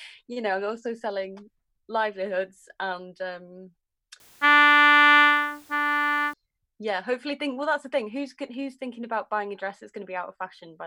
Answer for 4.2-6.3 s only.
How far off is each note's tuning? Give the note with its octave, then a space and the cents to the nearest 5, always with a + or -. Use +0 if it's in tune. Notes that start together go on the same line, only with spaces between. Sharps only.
D4 +0
D4 -5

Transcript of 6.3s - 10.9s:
yeah, hopefully think. Well, that's the thing. Who's who's thinking about buying a dress that's going to be out of fashion by